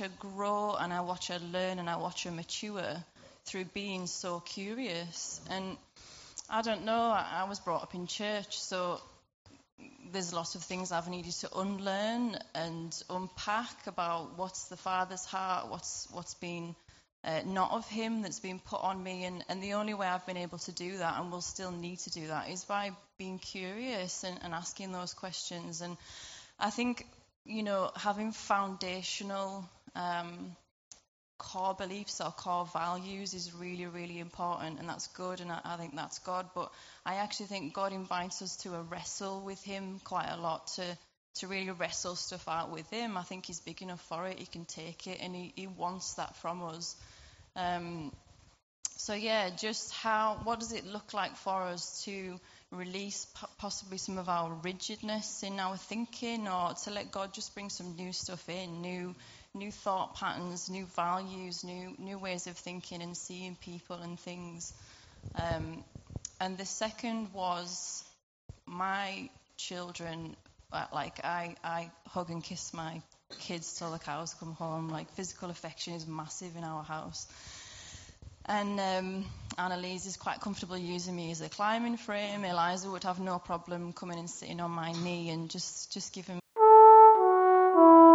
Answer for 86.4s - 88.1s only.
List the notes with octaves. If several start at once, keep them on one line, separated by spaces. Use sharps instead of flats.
A4
F#4
E4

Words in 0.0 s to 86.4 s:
her grow and I watch her learn and I watch her mature through being so curious and I don't know, I I was brought up in church so there's lots of things I've needed to unlearn and unpack about what's the Father's heart, what's what's been uh, not of Him that's been put on me, and, and the only way I've been able to do that, and will still need to do that, is by being curious and, and asking those questions. And I think you know having foundational um, core beliefs or core values is really, really important, and that's good, and I, I think that's God. But I actually think God invites us to a wrestle with Him quite a lot to to really wrestle stuff out with Him. I think He's big enough for it; He can take it, and He, he wants that from us. Um, so yeah, just how what does it look like for us to release possibly some of our rigidness in our thinking, or to let God just bring some new stuff in, new new thought patterns, new values, new new ways of thinking and seeing people and things. Um, and the second was my children. Uh, like I, I hug and kiss my kids till the cows come home. Like physical affection is massive in our house. And um, Annalise is quite comfortable using me as a climbing frame. Eliza would have no problem coming and sitting on my knee and just, just giving